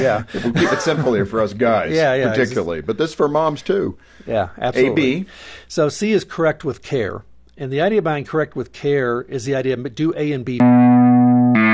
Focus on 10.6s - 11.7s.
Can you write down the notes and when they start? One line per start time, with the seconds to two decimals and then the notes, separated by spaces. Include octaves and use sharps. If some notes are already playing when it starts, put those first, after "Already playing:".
Already playing: B2
11.55 A2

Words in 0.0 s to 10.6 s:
Yeah. we'll keep it simple here for us guys. yeah, yeah. Particularly, but this for moms too. Yeah, absolutely. A B. So C is correct with care. And the idea behind correct with care is the idea of do A and B